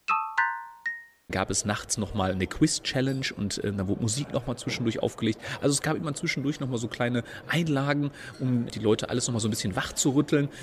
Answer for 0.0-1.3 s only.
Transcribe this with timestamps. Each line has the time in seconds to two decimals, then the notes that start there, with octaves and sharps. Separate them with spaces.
0.08 A5 C#6 D#6 E6 D#7 E7
0.38 A#5 C6 F#6 G6 A6 B6
0.86 A#6